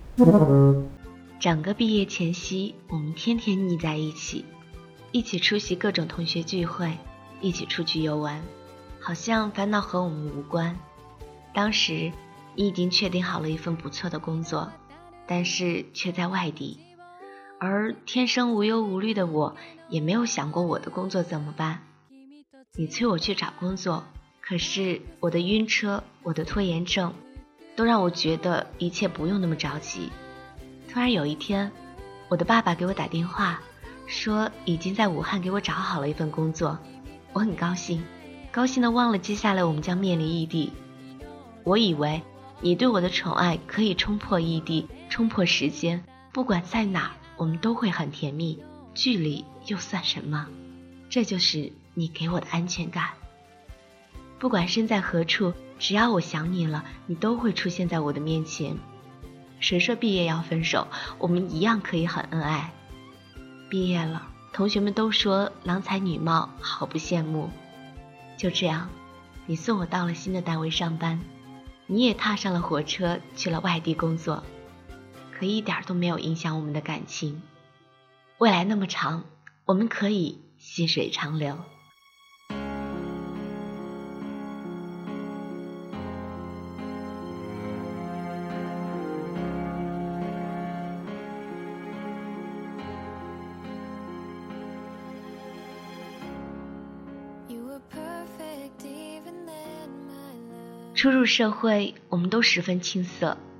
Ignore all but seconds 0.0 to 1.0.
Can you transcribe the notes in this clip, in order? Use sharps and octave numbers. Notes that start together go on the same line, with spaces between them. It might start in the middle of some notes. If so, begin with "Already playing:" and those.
B3
E3
G#3
D#3
C#3